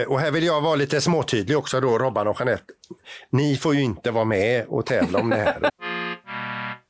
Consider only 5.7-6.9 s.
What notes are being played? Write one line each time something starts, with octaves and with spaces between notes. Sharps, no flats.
F3 A#3 F4 G#4
B2 G3 A#3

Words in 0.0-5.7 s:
Eh, Och här vill jag vara lite småtydlig också då, Robban och Jeanette. Ni får ju inte vara med och tävla om det här.